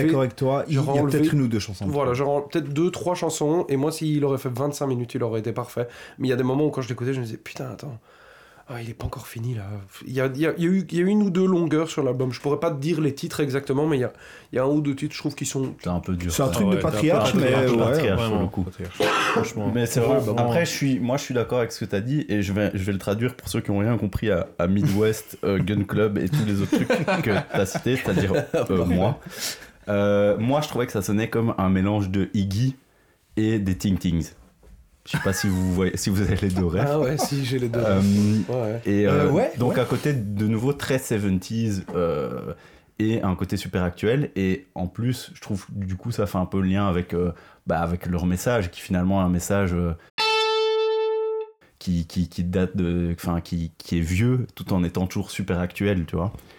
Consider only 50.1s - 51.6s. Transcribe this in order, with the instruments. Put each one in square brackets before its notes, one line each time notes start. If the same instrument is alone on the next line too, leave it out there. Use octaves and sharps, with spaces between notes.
[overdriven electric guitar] A4 A5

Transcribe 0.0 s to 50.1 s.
d'accord avec toi. Il y a enlevé- peut-être une ou deux chansons. Voilà, j'aurais peut-être deux, trois chansons, et moi, s'il aurait fait 25 minutes, il aurait été parfait. Mais il y a des moments où, quand je l'écoutais, je me disais, putain, attends, ah, il est pas encore fini, là. Il y a, il y a- il y a eu, il y a eu une ou deux longueurs sur l'album. Je pourrais pas te dire les titres exactement, mais il y a, il y a un ou deux titres, je trouve, qui sont... C'est un peu dur. C'est un truc de patriarche, mais pas- ouais, patriarche, ouais. sur le coup. Franchement. Mais c'est vrai. Après, je suis, moi, je suis d'accord avec ce que tu as dit et je vais, je vais le traduire pour ceux qui n'ont rien compris à, à Midwest, euh, Gun Club et tous les autres trucs que tu as cités, c'est-à-dire euh, moi. Euh, moi, je trouvais que ça sonnait comme un mélange de Iggy et des Ting Tings. Je sais pas si vous voyez, si vous avez les deux rêves. Ah ouais, si, j'ai les deux. Euh, Ouais. Et euh, ouais, donc ouais. à côté de nouveau très 70s euh, et un côté super actuel et en plus je trouve du coup ça fait un peu le lien avec euh, bah, avec leur message qui finalement est un message euh,